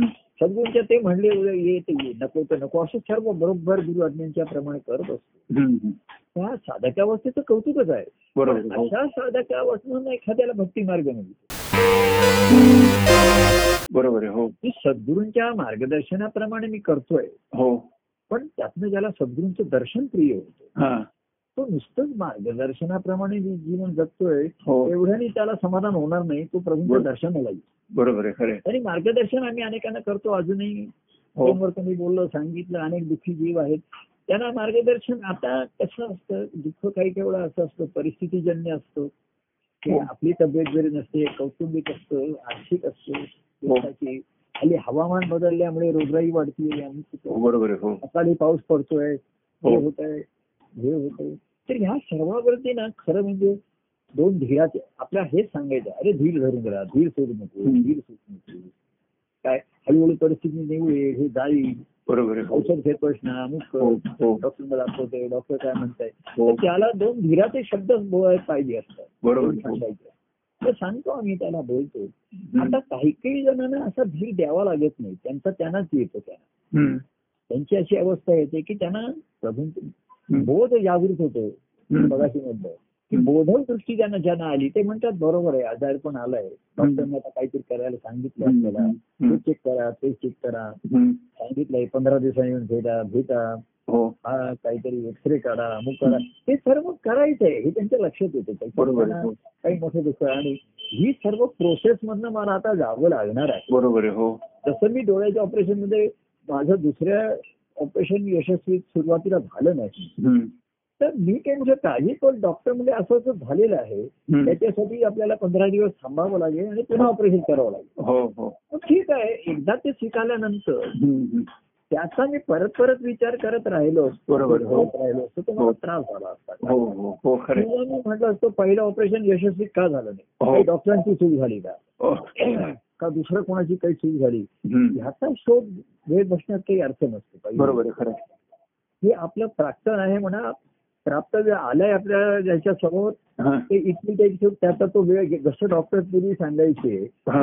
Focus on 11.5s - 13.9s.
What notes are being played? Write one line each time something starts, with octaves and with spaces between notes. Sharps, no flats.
G2 A#4 B5
B4
B3 C#4 A4
G1 F4 C5 D#5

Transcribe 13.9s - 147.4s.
बरोबर हो. की सद्गुरूंच्या मार्गदर्शनाप्रमाणे मी करतोय. हो. पण त्यातनं ज्याला सद्गुरूंचं दर्शन प्रिय होतं तो नुसतंच मार्गदर्शनाप्रमाणे जे जीवन जगतोय हो. एवढ्याने त्याला समाधान होणार नाही तो बरोबर. दर्शनाला येईल बरोबर आहे खरं. आणि मार्गदर्शन आम्ही अनेकांना करतो अजूनही हो. फोनवर तुम्ही बोललो सांगितलं अनेक दुःखी जीव आहेत. त्यांना मार्गदर्शन आता कसं असतं दुःख काही केवढं असं असतं परिस्थितीजन्य असतं. की हो. आपली तब्येत जरी नसते कौटुंबिक असतं आर्थिक असतं हल्ली हवामान बदलल्यामुळे रोगराई वाढतीये हो, हो. अकाली पाऊस पडतोय हे हो. होत आहे हे होत आहे तर ह्या सर्वावरती ना खरं म्हणजे दोन धीराचे आपल्या हेच सांगायचं अरे धीर धरून राहा धीर सोडू नको. धीर सोडू नको काय हळूहळू परिस्थिती निवडेल हे जाईल बरोबर. औषध ना अमुक हो, हो. डॉक्टरला दाखवतोय डॉक्टर काय म्हणताय हो. त्याला दोन धीराचे शब्द पाहिजे असतात बरोबर. सांगायचे तर सांगतो आम्ही त्याला बोलतो. आता काही काही जणांना असा धीर द्यावा लागत नाही त्यांचा त्यांनाच येतो त्यांना. त्यांची अशी अवस्था येते की त्यांना प्रभू. बोध जागृत होतो. बघाशी म्हणतो की बोधक दृष्टी ज्यांना ज्यांना आली ते म्हणतात बरोबर आहे आजार पण आलाय. डॉक्टरने आता काहीतरी करायला सांगितलं. आपल्याला. हे चेक करा ते चेक करा. सांगितलंय पंधरा दिवसांनी येऊन भेटा भेटा. हो. हा काहीतरी एक्सरे काढा अमुक करा. ते सर्व करायचंय हे त्यांच्या लक्षात येतं. हो. काही मोठं आहे. आणि ही सर्व प्रोसेस मधनं मला आता जावं लागणार आहे. बरोबर आहे हो. जसं मी डोळ्याच्या ऑपरेशनमध्ये माझं दुसऱ्या ऑपरेशन यशस्वी सुरुवातीला झालं नाही. तर मी काय म्हणजे काळजी पण डॉक्टर म्हणजे असं असं झालेलं आहे. त्याच्यासाठी आपल्याला पंधरा दिवस थांबावं लागेल आणि पुन्हा ऑपरेशन करावं लागेल हो हो ठीक आहे एकदा ते स्वीकारल्यानंतर. त्याचा मी परत परत विचार करत राहिलो बरोबर, हो. राहिलो असतो तर मला. त्रास झाला असता मी म्हटलं असतं पहिलं ऑपरेशन यशस्वी का झालं नाही. काही डॉक्टरांची चूक झाली का. का दुसरं कोणाची काही चूक झाली. ह्याचा शोध वेळ बसण्यात काही अर्थ नसतो. बरोबर खरं. हे आपलं प्राक्तन आहे म्हणा प्राप्त आलाय आपल्या ज्याच्या समोर हा. ते इथली त्याची त्याचा तो वेळ जसं डॉक्टर पूर्वी सांगायचे हा.